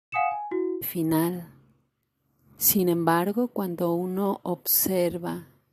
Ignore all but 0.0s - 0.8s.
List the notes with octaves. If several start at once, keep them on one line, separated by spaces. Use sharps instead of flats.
F5 F#5 G#5 D#6 C#7 E7
G#5
E4 F#4